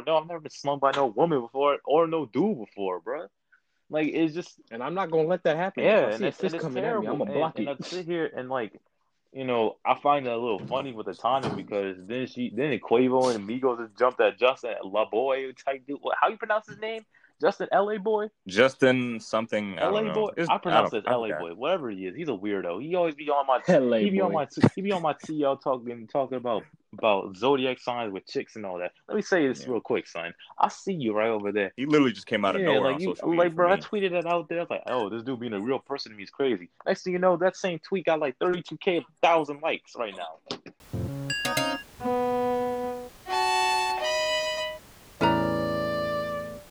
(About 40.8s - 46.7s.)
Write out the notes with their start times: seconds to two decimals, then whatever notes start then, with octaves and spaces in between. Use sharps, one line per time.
40.93 F2 A2 C3
41.08 C#3
41.30 G#6 F7
41.45 B3 D#4 C#5 F#5
41.57 C4 C#4 D#4 F5
42.02 B3
43.27 F#4 A5
44.00 D#5 B5
45.21 E2 A2 E3 C#4 B4 D5 A#5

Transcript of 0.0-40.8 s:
No, I've never been slung by no woman before or no dude before, bruh. Like it's just And I'm not gonna let that happen. yeah, and it's, and it's coming at me, terrible. I'm gonna block and, it. and I sit here and like, you know, I find that a little funny with the timing because then she, then Quavo and Migos just jumped at Justin LaBoy type dude. How you pronounce his name? Justin L.A. Boy. Justin something. I LA don't know. boy. It's- I pronounce don't- it LA boy. Whatever he is, he's a weirdo. He always be on my LA he be on boy. my he be on my TL talking talking about about zodiac signs with chicks and all that. Let me say this Yeah. real quick, son. I see you right over there. He literally just came out of yeah, nowhere like on you, social media. like for bro, I tweeted that out there. I was like, oh, this dude being a real person to me is crazy. Next thing you know, that same tweet got like thirty two k thousand likes right now.